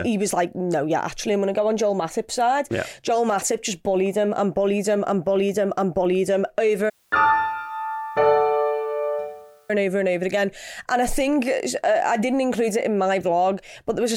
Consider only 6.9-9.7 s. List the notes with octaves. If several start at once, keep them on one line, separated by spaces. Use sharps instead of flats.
A5 D6 D#6 F6 A6
A4 D5 F#5